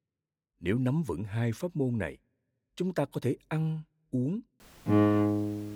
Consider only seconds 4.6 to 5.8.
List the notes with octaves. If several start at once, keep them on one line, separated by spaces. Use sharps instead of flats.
G#2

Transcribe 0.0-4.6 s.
Nếu nắm vững hai pháp môn này, chúng ta có thể ăn, uống,